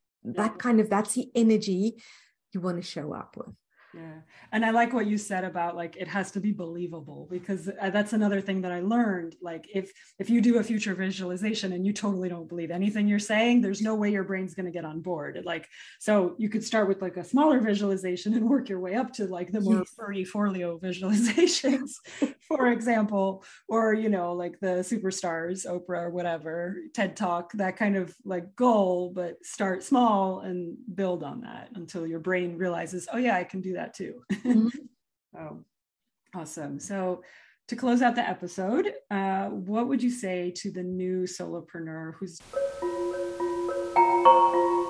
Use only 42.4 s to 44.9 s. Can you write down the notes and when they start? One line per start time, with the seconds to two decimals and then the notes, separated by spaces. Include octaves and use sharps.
42.53 A#4 C#5
42.82 F4
43.11 A#4 C#5
43.40 F4
43.69 A#4 C#5
43.96 F4 G5 A#5
44.25 C5 A#5 C#6
44.53 F4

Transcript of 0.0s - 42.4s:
that kind of that's the energy you want to show up with yeah and i like what you said about like it has to be believable because uh, that's another thing that i learned like if if you do a future visualization and you totally don't believe anything you're saying there's no way your brain's going to get on board like so you could start with like a smaller visualization and work your way up to like the more yes. Marie Forleo visualizations for example or you know like the superstars oprah or whatever ted talk that kind of like goal but start small and build on that until your brain realizes oh yeah i can do that that too. Mm-hmm. oh, awesome. So, to close out the episode, uh, what would you say to the new solopreneur who's